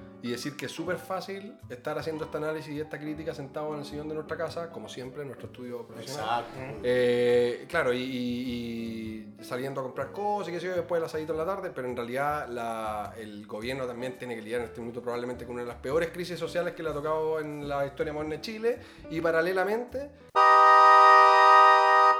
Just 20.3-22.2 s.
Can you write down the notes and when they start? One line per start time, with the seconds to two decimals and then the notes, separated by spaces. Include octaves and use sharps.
20.36 G4 B4 D#5 A#5 D#6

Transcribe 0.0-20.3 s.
y decir que es súper fácil estar haciendo este análisis y esta crítica sentado en el sillón de nuestra casa, como siempre, en nuestro estudio profesional. Exacto. Eh, claro, y, y- y saliendo a comprar cosas y qué sé yo, después del asadito en la tarde, pero en realidad la- el gobierno también tiene que lidiar en este minuto probablemente con una de las peores crisis sociales que le ha tocado en la historia moderna de Chile y paralelamente